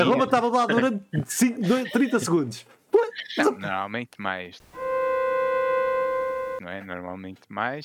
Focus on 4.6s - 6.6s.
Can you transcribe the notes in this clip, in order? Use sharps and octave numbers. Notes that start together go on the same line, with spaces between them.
B4 C5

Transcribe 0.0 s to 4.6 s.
a roupa estava lá durante 5, 30 segundos. Normalmente mais,